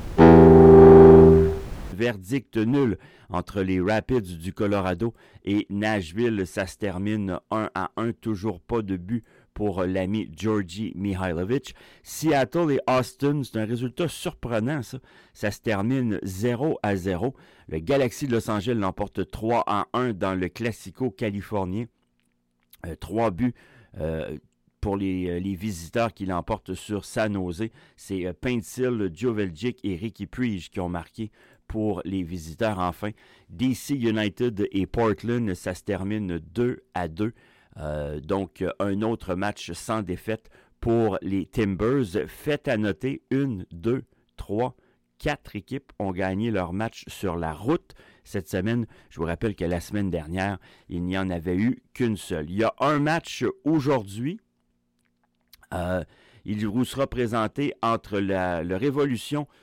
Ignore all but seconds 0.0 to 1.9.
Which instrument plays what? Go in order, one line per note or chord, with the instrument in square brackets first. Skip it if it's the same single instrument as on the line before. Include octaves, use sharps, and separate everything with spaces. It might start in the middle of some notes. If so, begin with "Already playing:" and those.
[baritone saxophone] E2 [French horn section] G4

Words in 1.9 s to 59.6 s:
Verdict nul entre les Rapids du Colorado et Nashville. Ça se termine 1 à 1, toujours pas de but pour l'ami Georgi Mihailovic. Seattle et Austin, c'est un résultat surprenant ça. Ça se termine 0 à 0. Le Galaxy de Los Angeles l'emporte 3 à 1 dans le Classico californien. Euh, trois buts euh, pour les, euh, les, visiteurs qui l'emportent sur San Jose. C'est euh, Pencil, Joveljic et Ricky Priege qui ont marqué pour les visiteurs enfin. DC United et Portland, ça se termine 2 à 2. Euh, donc, un autre match sans défaite pour les Timbers. Faites à noter, une, deux, trois, quatre équipes ont gagné leur match sur la route cette semaine. Je vous rappelle que la semaine dernière, il n'y en avait eu qu'une seule. Il y a un match aujourd'hui. Euh, il vous sera présenté entre la, Révolution